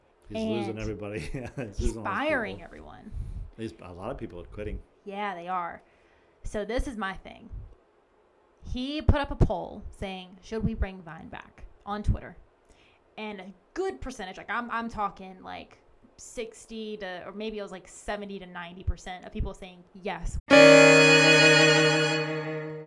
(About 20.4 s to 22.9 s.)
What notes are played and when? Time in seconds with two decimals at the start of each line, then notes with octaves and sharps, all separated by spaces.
20.51 D#3 C#4 D5 G#5 F#6